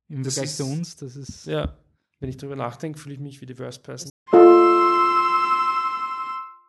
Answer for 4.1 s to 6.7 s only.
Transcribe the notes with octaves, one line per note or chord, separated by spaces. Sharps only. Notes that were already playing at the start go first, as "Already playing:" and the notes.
F4 A4 D#5 C6 E6